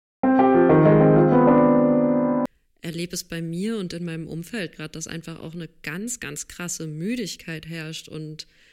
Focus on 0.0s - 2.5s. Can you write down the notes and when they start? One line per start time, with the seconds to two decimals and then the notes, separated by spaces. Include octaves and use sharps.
0.23 C4
0.39 G4
0.54 F3
0.69 D#3
0.85 G#3
1.01 C4
1.16 F4
1.32 B3
1.47 D4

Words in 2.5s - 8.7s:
erlebe es bei mir und in meinem Umfeld gerade, dass einfach auch eine ganz, ganz krasse Müdigkeit herrscht. Und